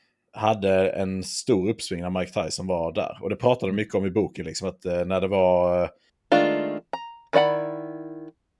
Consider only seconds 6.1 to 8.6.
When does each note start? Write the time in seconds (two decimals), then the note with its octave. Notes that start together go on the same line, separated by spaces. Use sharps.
6.32 D#3 G#3 A3 D4 F4
6.93 A#5
7.33 D#3 E4 D5 F#5 B5